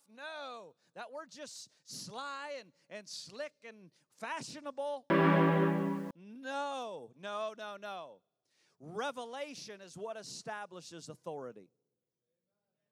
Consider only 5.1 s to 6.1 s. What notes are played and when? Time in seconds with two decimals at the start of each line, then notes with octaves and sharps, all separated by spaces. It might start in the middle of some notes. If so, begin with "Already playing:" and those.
Already playing: E3 G3 C#4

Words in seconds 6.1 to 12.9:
No. No, no, no. Revelation is what establishes authority.